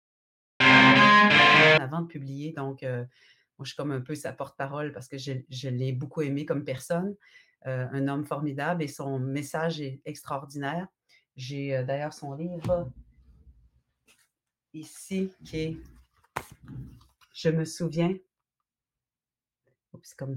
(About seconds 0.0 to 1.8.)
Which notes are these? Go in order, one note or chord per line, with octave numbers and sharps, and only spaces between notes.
C#2 C3
G#3
D3 F4
D#3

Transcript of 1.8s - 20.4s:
avant de publier. Donc, je suis comme un peu sa porte-parole parce que je, l'ai beaucoup aimé comme personne. un homme formidable et son message est extraordinaire. J'ai euh, d'ailleurs son livre ici qui est Je me souviens. C'est comme